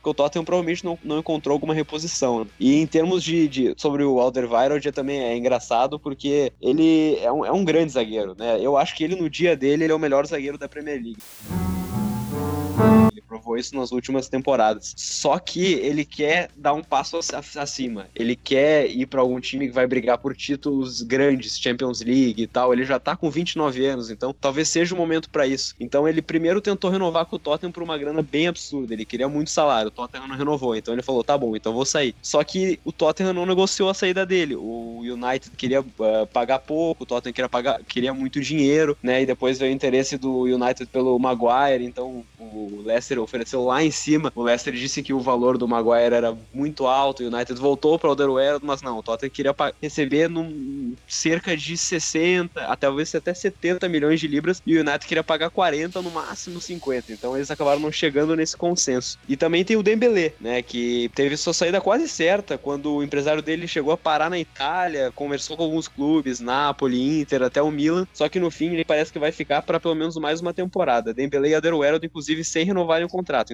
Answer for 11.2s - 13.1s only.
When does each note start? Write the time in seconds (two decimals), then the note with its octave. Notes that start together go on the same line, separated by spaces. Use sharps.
11.45 F1 E2 F#3
11.91 C#2 B2
12.26 F#2 D3
12.76 F2 A#2 D#3 G3 A3